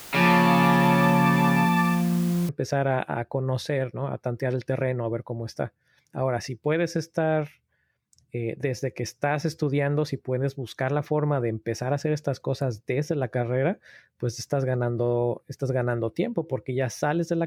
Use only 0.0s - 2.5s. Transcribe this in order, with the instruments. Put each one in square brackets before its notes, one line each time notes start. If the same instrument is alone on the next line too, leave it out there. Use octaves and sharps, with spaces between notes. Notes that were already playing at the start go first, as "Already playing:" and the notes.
[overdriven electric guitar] C#3 [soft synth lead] F3 [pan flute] A#3 [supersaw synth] A5 D6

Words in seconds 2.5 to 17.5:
empezar a, conocer, ¿no? A tantear el terreno, a ver cómo está. Ahora, si puedes estar eh, desde que estás estudiando, si puedes buscar la forma de empezar a hacer estas cosas desde la carrera, pues estás ganando, estás ganando tiempo porque ya sales de la